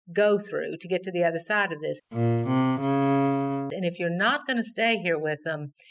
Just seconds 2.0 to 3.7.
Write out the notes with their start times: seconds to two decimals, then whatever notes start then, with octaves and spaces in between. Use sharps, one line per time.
2.13 A#2
2.47 C3
2.81 C#3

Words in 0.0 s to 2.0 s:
go through to get to the other side of this?